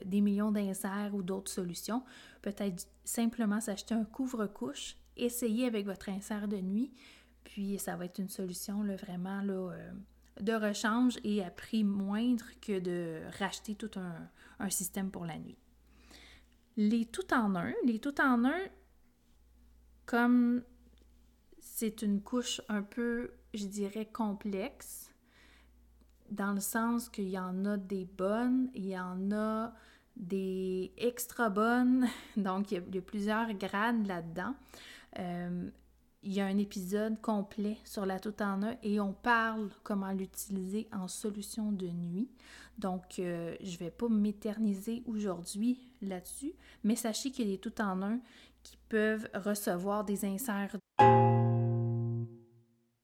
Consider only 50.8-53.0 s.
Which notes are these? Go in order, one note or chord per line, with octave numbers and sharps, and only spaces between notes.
A#2 G4 C5 G#5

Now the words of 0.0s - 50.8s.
des millions d'inserts ou d'autres solutions. Peut-être simplement s'acheter un couvre-couche, essayer avec votre insert de nuit, puis ça va être une solution là, vraiment là, euh, de rechange et à prix moindre que de racheter tout un, un système pour la nuit. Les tout en un, les tout en un, comme c'est une couche un peu, je dirais, complexe, dans le sens qu'il y en a des bonnes, il y en a des extra bonnes, donc il y a, plusieurs grades là-dedans. Euh, il y a un épisode complet sur la tout en un et on parle comment l'utiliser en solution de nuit. Donc, euh, je ne vais pas m'éterniser aujourd'hui là-dessus, mais sachez qu'il y a des tout en un qui peuvent recevoir des inserts